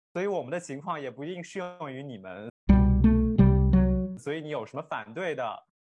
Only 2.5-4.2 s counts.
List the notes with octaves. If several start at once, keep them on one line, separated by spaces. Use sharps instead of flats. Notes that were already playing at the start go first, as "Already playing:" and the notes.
C2 B2 G3
A3
C2 C3 G3
F#3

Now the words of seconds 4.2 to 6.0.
所以你有什么反对的